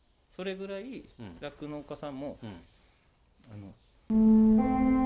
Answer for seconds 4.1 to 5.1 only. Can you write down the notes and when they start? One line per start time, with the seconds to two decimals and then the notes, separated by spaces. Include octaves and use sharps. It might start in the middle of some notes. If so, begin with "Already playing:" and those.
Already playing: A3
4.58 C4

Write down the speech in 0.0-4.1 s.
それぐらいうん。酪農家さんもうん。あの